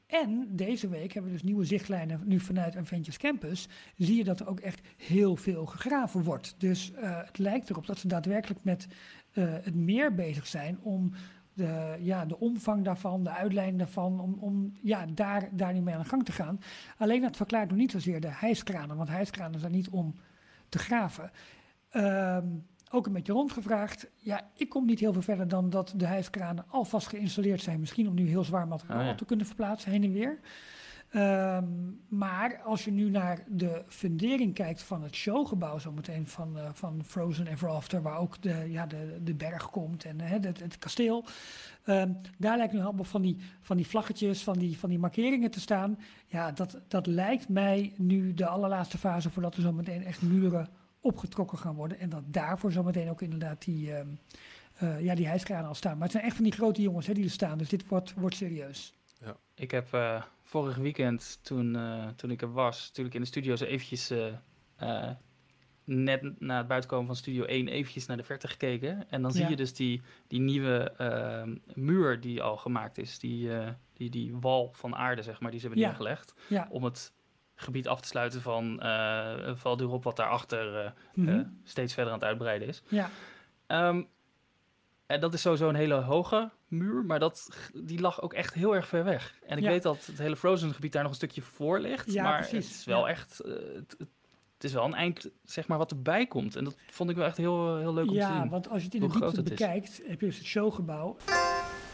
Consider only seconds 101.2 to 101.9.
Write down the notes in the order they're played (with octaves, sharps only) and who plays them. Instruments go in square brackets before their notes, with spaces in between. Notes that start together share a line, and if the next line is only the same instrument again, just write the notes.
[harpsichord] G4
F4
C5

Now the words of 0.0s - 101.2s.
En deze week hebben we dus nieuwe zichtlijnen nu vanuit Adventures Campus. Zie je dat er ook echt heel veel gegraven wordt. Dus eh, het lijkt erop dat ze daadwerkelijk met eh, het meer bezig zijn om de, ja, de omvang daarvan, de uitleiding daarvan, om, om ja, daar, daar niet mee aan de gang te gaan. Alleen dat verklaart nog niet zozeer de hijskranen, want hijskranen zijn niet om te graven. Ehm, ook een beetje rondgevraagd. Ja, ik kom niet heel veel verder dan dat de hijskranen alvast geïnstalleerd zijn. Misschien om nu heel zwaar materiaal ja. te kunnen verplaatsen heen en weer. Ehm, maar als je nu naar de fundering kijkt van het showgebouw, zometeen van, eh, van Frozen Ever After, waar ook de, ja, de, de berg komt en eh, het, het kasteel. Ehm, daar lijkt nu allemaal van die, van die vlaggetjes, van die, van die markeringen te staan. Ja, dat, dat lijkt mij nu de allerlaatste fase voordat er zometeen echt muren opgetrokken gaan worden. En dat daarvoor zometeen ook inderdaad die, ehm, eh, ja, die hijskranen al staan. Maar het zijn echt van die grote jongens hè, die er staan, dus dit wordt, wordt serieus. Ik heb eh, vorig weekend, toen, eh, toen ik er was, natuurlijk in de studio zo eventjes, eh, eh, net na het buitenkomen van Studio 1, eventjes naar de verte gekeken. En dan zie Ja. je dus die, die nieuwe eh, muur die al gemaakt is, die, eh, die, die wal van aarde, zeg maar, die ze hebben Ja. neergelegd. Ja, Om het gebied af te sluiten van eh Val d'Europe, wat daarachter eh eh, steeds verder aan het uitbreiden is. ja. Ehm, en dat is sowieso een hele hoge muur, maar dat, die lag ook echt heel erg ver weg. En ik Ja. weet dat het hele Frozen gebied daar nog een stukje voor ligt. Ja, maar precies. het is wel echt... eh, het, het is wel een eind, zeg maar, wat erbij komt. En dat vond ik wel echt heel, heel leuk om te Ja, zien. want als je het in de diepte bekijkt, heb je dus het showgebouw.